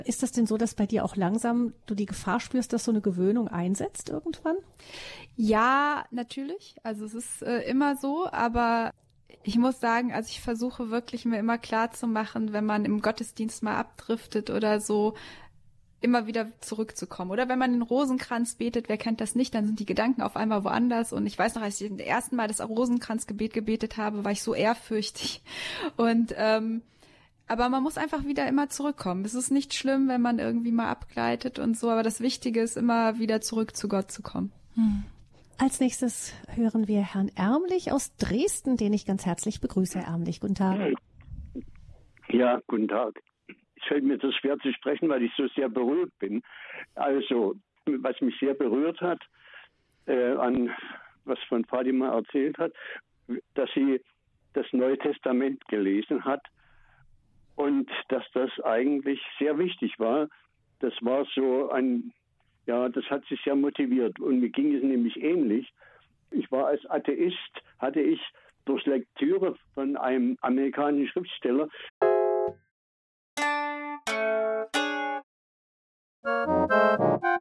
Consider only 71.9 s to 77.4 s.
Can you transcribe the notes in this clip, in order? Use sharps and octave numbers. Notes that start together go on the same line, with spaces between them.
F#4 G#4 C5 E5 G#5
D4 A5
A3 C#4
D4 G#4 C#5
A#3 C#5 F6
F2 F#3 D#4
G#3 A3 C5 E6 G6
A#2 D3 D#3 F#3 G#3 A#3
F4 F#5 G5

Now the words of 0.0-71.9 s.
Ist das denn so, dass bei dir auch langsam du die Gefahr spürst, dass so eine Gewöhnung einsetzt irgendwann? Ja, natürlich. Also es ist äh, immer so, aber ich muss sagen, also ich versuche wirklich mir immer klar zu machen, wenn man im Gottesdienst mal abdriftet oder so, immer wieder zurückzukommen. Oder wenn man den Rosenkranz betet, wer kennt das nicht, dann sind die Gedanken auf einmal woanders. Und ich weiß noch, als ich das erste Mal das Rosenkranzgebet gebetet habe, war ich so ehrfürchtig. Und ähm, aber man muss einfach wieder immer zurückkommen. Es ist nicht schlimm, wenn man irgendwie mal abgleitet und so, aber das Wichtige ist immer wieder zurück zu Gott zu kommen. Hm. Als nächstes hören wir Herrn Ärmlich aus Dresden, den ich ganz herzlich begrüße. Herr Ärmlich, guten Tag. Ja, guten Tag es fällt mir so schwer zu sprechen, weil ich so sehr berührt bin. Also, was mich sehr berührt hat, äh, an was von Fatima erzählt hat, dass sie das Neue Testament gelesen hat und dass das eigentlich sehr wichtig war. Das war so ein, ja, das hat sie sehr motiviert und mir ging es nämlich ähnlich. Ich war als Atheist, hatte ich durch Lektüre von einem amerikanischen Schriftsteller,